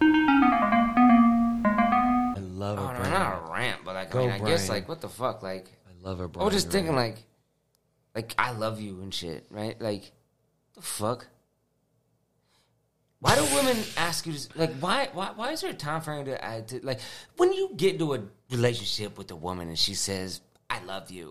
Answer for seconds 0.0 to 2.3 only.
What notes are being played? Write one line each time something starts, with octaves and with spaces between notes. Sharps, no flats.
D#4
D#4
C#4
B3
A#3
G#3
A#3
B3
A#3
G#3
A#3
B3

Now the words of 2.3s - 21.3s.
I on. love oh, a no, Brian. not a rant but like Go, I mean I guess like what the fuck like I love a I Brian. was just thinking like, like I love you and shit, right? Like, the fuck. Why do women ask you to like? Why why why is there a time frame to, to like when you get into a relationship with a woman and she says I love you